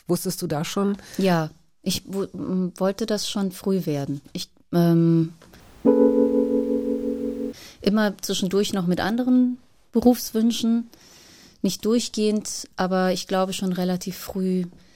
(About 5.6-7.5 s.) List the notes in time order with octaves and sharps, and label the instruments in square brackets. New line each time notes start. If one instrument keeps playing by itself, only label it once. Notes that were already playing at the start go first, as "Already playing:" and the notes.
[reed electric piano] A#3 C#4 G#4 A4 B4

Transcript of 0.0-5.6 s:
Wusstest du da schon? Ja, ich wollte das schon früh werden. Ich ähm,